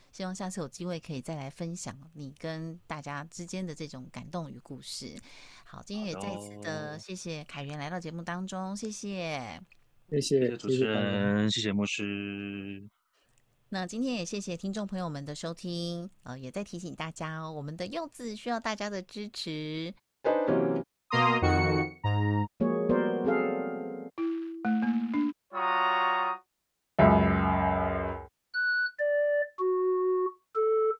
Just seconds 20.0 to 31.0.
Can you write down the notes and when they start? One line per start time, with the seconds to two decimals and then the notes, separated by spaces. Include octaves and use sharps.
20.24 D4 D#4 B4 C5 G#5
20.48 C3 E3 F#3 A#3 C4 C#4
21.10 B2 A#3 A#5 C6 D#6
21.42 F2 D#3 F#4 C#7
22.03 G#2 A#5
22.60 F3 F#3 G#3 A#3 G#4 C#5
22.89 F#3 G3 B3 A#4 C5 D5
23.25 F#3 C4 G#4 A4 F5
24.18 E4
24.65 A3
24.82 A#3
25.14 D4
25.53 G3 F4 F#4 C#5 A#5 D#6
26.99 C#2 F#2 E5
28.54 F#6
28.99 D5
29.59 F#4
30.56 A4